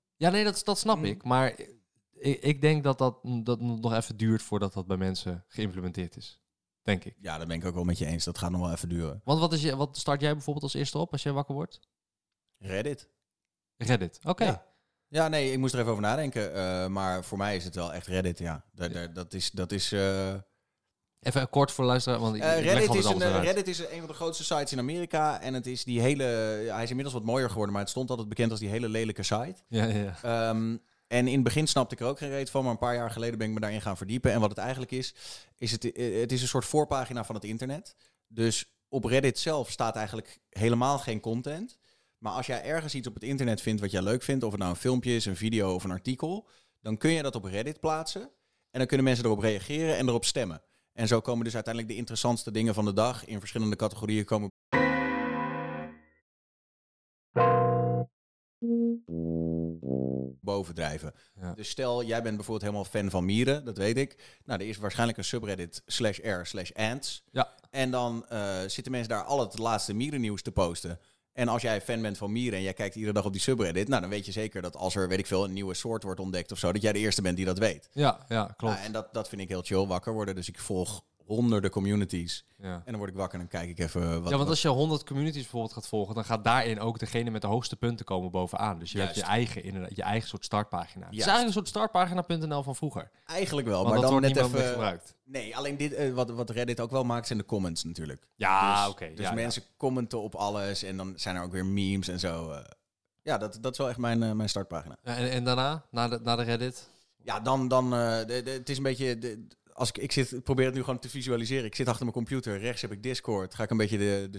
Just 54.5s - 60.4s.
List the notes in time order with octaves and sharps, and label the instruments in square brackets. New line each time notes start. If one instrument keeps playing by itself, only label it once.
[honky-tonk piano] D#2 C4 B4 B5 A#6 B6
[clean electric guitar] B1 A#4 B4 E5 F5 C6
[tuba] A#3
E2
C2